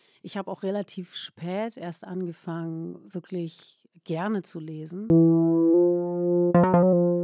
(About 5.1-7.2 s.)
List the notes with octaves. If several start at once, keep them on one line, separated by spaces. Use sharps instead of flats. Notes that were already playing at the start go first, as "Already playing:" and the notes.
Already playing: E3
F3
F3
F#3
F3
F#3
F3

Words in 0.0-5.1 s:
Ich habe auch relativ spät erst angefangen, wirklich gerne zu lesen.